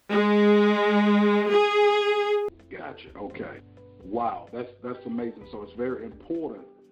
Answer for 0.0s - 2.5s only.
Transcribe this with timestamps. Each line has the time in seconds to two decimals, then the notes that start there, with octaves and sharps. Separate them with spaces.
0.13 G#3
1.52 G#4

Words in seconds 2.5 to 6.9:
Gotcha. Okay. Wow, that's that's amazing. So it's very important